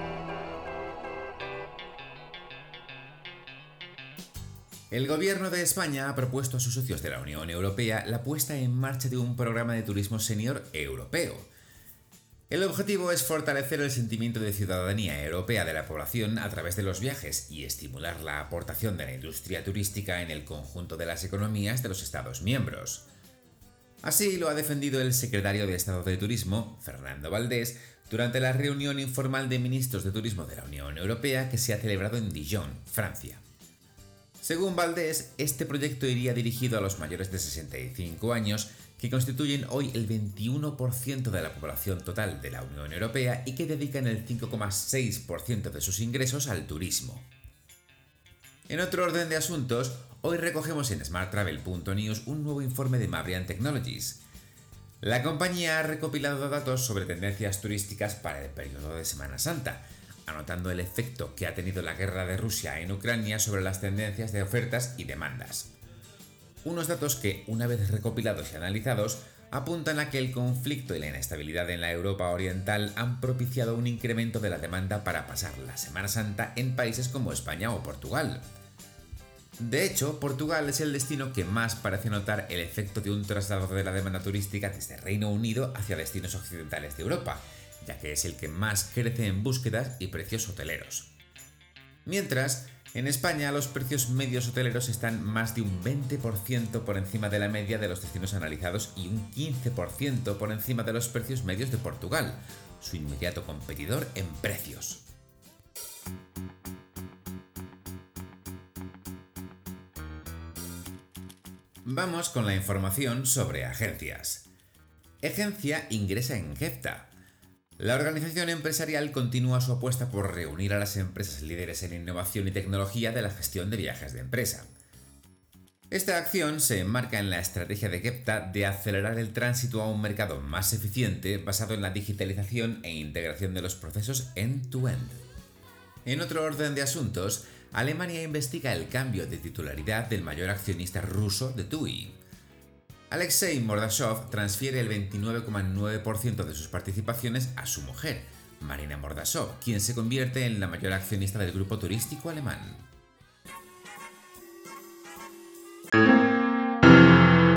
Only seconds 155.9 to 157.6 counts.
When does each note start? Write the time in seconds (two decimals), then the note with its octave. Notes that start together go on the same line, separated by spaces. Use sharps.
155.92 A2 G#6
156.05 A#3 C4
156.82 F2 C3 E3 F6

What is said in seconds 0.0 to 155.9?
El Gobierno de España ha propuesto a sus socios de la Unión Europea la puesta en marcha de un programa de turismo senior europeo. El objetivo es fortalecer el sentimiento de ciudadanía europea de la población a través de los viajes y estimular la aportación de la industria turística en el conjunto de las economías de los Estados miembros. Así lo ha defendido el secretario de Estado de Turismo, Fernando Valdés, durante la reunión informal de ministros de Turismo de la Unión Europea que se ha celebrado en Dijon, Francia. Según Valdés, este proyecto iría dirigido a los mayores de 65 años, que constituyen hoy el 21% de la población total de la Unión Europea y que dedican el 5,6% de sus ingresos al turismo. En otro orden de asuntos, hoy recogemos en smarttravel.news un nuevo informe de Mabrian Technologies. La compañía ha recopilado datos sobre tendencias turísticas para el periodo de Semana Santa, anotando el efecto que ha tenido la guerra de Rusia en Ucrania sobre las tendencias de ofertas y demandas. Unos datos que, una vez recopilados y analizados, apuntan a que el conflicto y la inestabilidad en la Europa oriental han propiciado un incremento de la demanda para pasar la Semana Santa en países como España o Portugal. De hecho, Portugal es el destino que más parece notar el efecto de un traslado de la demanda turística desde Reino Unido hacia destinos occidentales de Europa, ya que es el que más crece en búsquedas y precios hoteleros. Mientras, en España los precios medios hoteleros están más de un 20% por encima de la media de los destinos analizados y un 15% por encima de los precios medios de Portugal, su inmediato competidor en precios. Vamos con la información sobre agencias. Agencia ingresa en GEFTA. La organización empresarial continúa su apuesta por reunir a las empresas líderes en innovación y tecnología de la gestión de viajes de empresa. Esta acción se enmarca en la estrategia de GEPTA de acelerar el tránsito a un mercado más eficiente basado en la digitalización e integración de los procesos end-to-end. En otro orden de asuntos, Alemania investiga el cambio de titularidad del mayor accionista ruso de TUI. Alexei Mordashov transfiere el 29,9% de sus participaciones a su mujer, Marina Mordashov, quien se convierte en la mayor accionista del grupo turístico alemán.